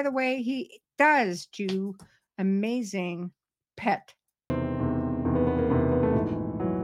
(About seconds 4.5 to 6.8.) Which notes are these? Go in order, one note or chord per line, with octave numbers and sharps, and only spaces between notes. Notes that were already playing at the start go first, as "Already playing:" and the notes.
Already playing: E1 E2 C3 D#3 C4
E1 E2 C3 D#3
E1 E2 C3 D#3
B3
B3
A#3
E1 E2 C3 D#3 B3
B3
B3
A3
A#1 G#2 E3
E3 F#3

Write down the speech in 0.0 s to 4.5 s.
the way, he does do amazing pet